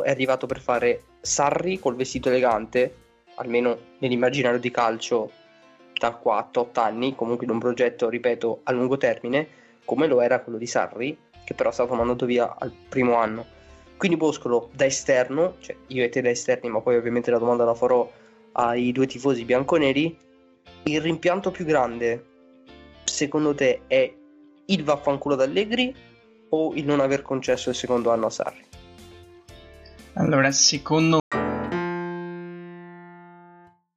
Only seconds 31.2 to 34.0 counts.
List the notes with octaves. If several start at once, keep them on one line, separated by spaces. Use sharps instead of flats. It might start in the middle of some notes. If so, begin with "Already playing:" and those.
E1 B2 A3 D4 D6 A#6
F3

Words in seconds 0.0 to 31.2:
è arrivato per fare Sarri col vestito elegante, almeno nell'immaginario di calcio da 4-8 anni, comunque in un progetto, ripeto, a lungo termine, come lo era quello di Sarri, che però è stato mandato via al primo anno. Quindi Boscolo da esterno, cioè io e te da esterni, ma poi ovviamente la domanda la farò ai due tifosi bianconeri, il rimpianto più grande secondo te è il vaffanculo d'Allegri o il non aver concesso il secondo anno a Sarri? Allora, secondo